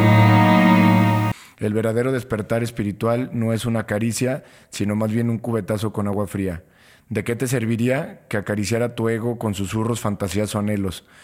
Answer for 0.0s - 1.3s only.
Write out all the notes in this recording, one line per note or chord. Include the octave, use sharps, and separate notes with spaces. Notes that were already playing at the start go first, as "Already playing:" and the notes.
Already playing: A2 F#3 A#3 D#4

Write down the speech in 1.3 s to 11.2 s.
El verdadero despertar espiritual no es una caricia, sino más bien un cubetazo con agua fría. ¿De qué te serviría que acariciara tu ego con susurros, fantasías o anhelos,